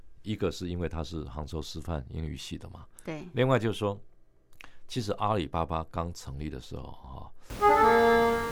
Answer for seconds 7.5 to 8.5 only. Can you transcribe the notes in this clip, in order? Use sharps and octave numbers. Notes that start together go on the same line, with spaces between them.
G#4
D4
A4
A#3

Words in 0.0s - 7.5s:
一个是因为他是杭州师范英语系的嘛，对，另外就是说，其实阿里巴巴刚成立的时候哈，